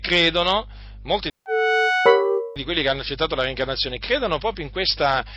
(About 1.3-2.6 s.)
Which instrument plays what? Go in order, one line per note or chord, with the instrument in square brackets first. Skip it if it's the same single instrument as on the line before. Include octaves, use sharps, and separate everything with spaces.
[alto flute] A4 [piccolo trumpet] F#5
[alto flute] G4 [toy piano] A#4 [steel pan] C#5 B5